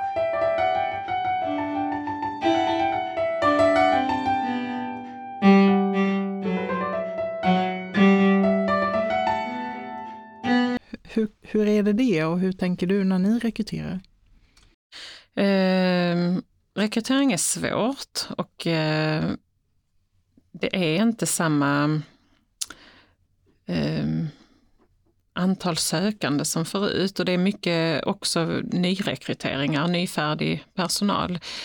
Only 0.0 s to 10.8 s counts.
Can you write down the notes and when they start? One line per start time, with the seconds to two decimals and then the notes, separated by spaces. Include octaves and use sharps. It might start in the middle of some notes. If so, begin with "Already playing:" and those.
Already playing: G5
0.16 E5
0.33 D5
0.41 E5
0.58 F#5
0.75 G5
0.92 G5
1.08 F#5
1.25 F#5
1.42 D4 E5
1.58 A5
1.75 G5
1.92 A5
2.07 A5
2.22 A5
2.41 E4 G5
2.54 F#5
2.67 A5
2.79 G5
2.92 F#5
3.17 E5
3.42 D4 D5
3.59 E5
3.76 F#5
3.92 C4 G5
4.09 A5
4.26 G5
4.42 B3
5.42 G3 G5
5.68 F#5
5.93 G3
6.42 F#3 A4
6.57 B4
6.69 C5
6.81 D5
6.93 E5
7.18 E5
7.43 F#3 F#5
7.94 G3
8.43 E5
8.68 D5
8.82 D5
8.93 A3 E5
9.10 F#5
9.27 A5
9.44 B3
10.43 B3 G5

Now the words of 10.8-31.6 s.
hur, hur är det det och hur tänker du när ni rekryterar? Uh, rekrytering är svårt och uh, det är inte samma antal sökande som förut och det är mycket också nyrekryteringar, nyfärdig personal